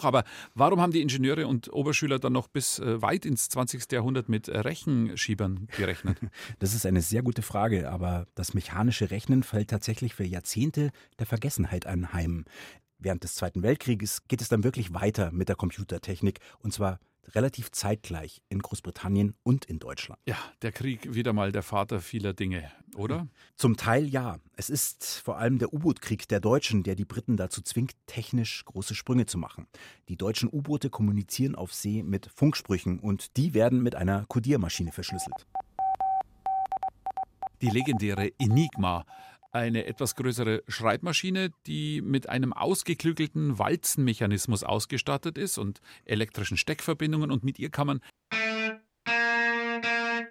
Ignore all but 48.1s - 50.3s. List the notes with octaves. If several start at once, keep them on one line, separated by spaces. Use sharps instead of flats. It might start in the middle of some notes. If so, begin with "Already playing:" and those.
A3
A#3
A#3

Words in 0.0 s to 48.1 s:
aber warum haben die Ingenieure und Oberschüler dann noch bis äh, weit ins 20. Jahrhundert mit Rechenschiebern gerechnet? Das ist eine sehr gute Frage, aber das mechanische Rechnen fällt tatsächlich für Jahrzehnte der Vergessenheit anheim während des Zweiten Weltkrieges geht es dann wirklich weiter mit der Computertechnik und zwar relativ zeitgleich in Großbritannien und in Deutschland. Ja, der Krieg wieder mal der Vater vieler Dinge, oder? Zum Teil ja. Es ist vor allem der U-Boot-Krieg der Deutschen, der die Briten dazu zwingt, technisch große Sprünge zu machen. Die deutschen U-Boote kommunizieren auf See mit Funksprüchen und die werden mit einer Codiermaschine verschlüsselt. Die legendäre Enigma eine etwas größere Schreibmaschine, die mit einem ausgeklügelten Walzenmechanismus ausgestattet ist und elektrischen Steckverbindungen und mit ihr kann man